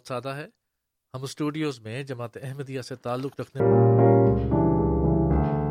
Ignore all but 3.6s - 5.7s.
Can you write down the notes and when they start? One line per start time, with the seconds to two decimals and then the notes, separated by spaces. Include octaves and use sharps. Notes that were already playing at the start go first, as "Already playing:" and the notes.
Already playing: A#2 G3 C#4 F4 A#4
3.72 A#2
3.98 G3 C#4 F4 A#4
4.24 C#2
4.51 C#3 E3 G3 D4
4.78 C#2
5.04 C#3 E3 G3 D4
5.30 D2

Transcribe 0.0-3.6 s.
سادہ ہے۔ ہم اسٹوڈیوز میں جماعت احمدیہ سے تعلق رکھنے